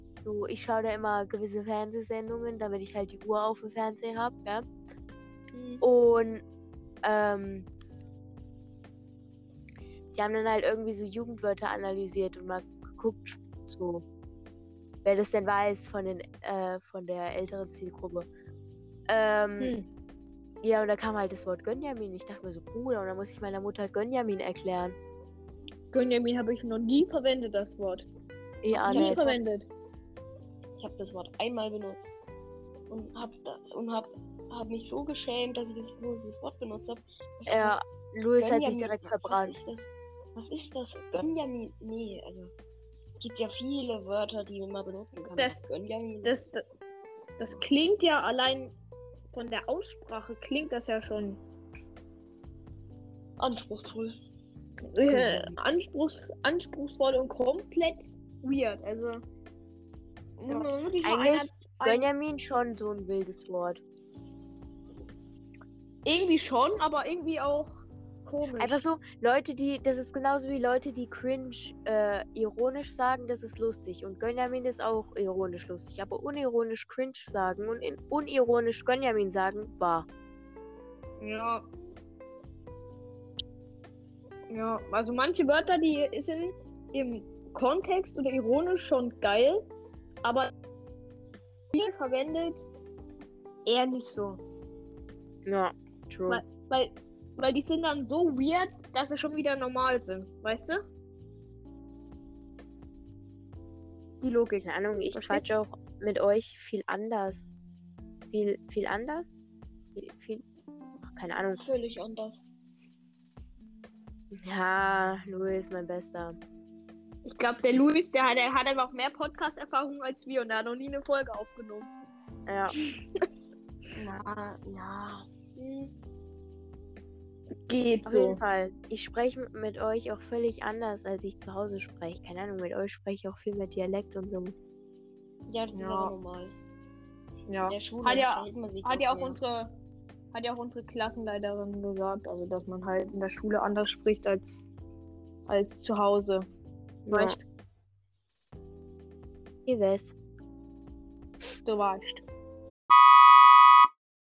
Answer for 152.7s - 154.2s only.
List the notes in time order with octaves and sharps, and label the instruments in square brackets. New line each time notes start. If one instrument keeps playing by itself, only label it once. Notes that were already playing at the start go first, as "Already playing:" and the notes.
[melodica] B5 C#6 D#6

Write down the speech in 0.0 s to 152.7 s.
so, ich schaue da immer gewisse Fernsehsendungen, damit ich halt die Uhr auf dem Fernseher habe, ja. Und ähm, die haben dann halt irgendwie so Jugendwörter analysiert und mal geguckt, so wer das denn weiß von den äh, von der älteren Zielgruppe. Ähm, Hm. Ja, und da kam halt das Wort Gönjamin. Ich dachte mir so, Bruder, und dann muss ich meiner Mutter Gönjamin erklären. Gönjamin habe ich noch nie verwendet, das Wort. Ja, nie verwendet. Ich habe das Wort einmal benutzt und hab da, und hab, hab mich so geschämt, dass ich das, das Wort benutzt habe. Ja, Louis hat sich direkt was verbrannt. ist das? Was ist das? Gönjamin? Nee, also. Es gibt ja viele Wörter, die man benutzen kann. Das- Gönjamin. Das, das, das klingt ja allein von der Aussprache, klingt das ja schon anspruchsvoll. äh, anspruchs, anspruchsvoll und komplett weird. Also, mal Eigentlich einer- ein- Gönjamin schon so ein wildes Wort. irgendwie schon, aber irgendwie auch komisch. Einfach so, Leute, die, das ist genauso wie Leute, die cringe äh, ironisch sagen, das ist lustig. Und Gönjamin ist auch ironisch lustig. Aber unironisch cringe sagen und in, unironisch Gönjamin sagen, war. Ja. Ja, also manche Wörter, die sind im Kontext oder ironisch schon geil, aber viel verwendet eher nicht so. Ja, true. Weil- Weil, weil die sind dann so weird, dass sie schon wieder normal sind, weißt du? Die Logik. Keine Ahnung, ich Verstehst quatsch auch mit euch viel anders. Viel, viel anders? Viel, viel, ach, keine Ahnung. Völlig anders. Ja, Louis, mein Bester. Ich glaube, der Luis, der hat, der hat einfach mehr Podcast-Erfahrung als wir und der hat noch nie eine Folge aufgenommen. Ja, Na, ja. Hm. Geht auf so. jeden Fall. Ich spreche mit- euch auch völlig anders, als ich zu Hause spreche. Keine Ahnung, mit euch spreche ich auch viel mehr Dialekt und so. Ja, das ist Ja. aber normal. Ja. Hat ja- Hat ja auch mehr. unsere, hat ja auch unsere Klassenleiterin gesagt, also dass man halt in der Schule anders spricht als, als zu Hause. Ja. Weißt Ihr wisst. du weißt.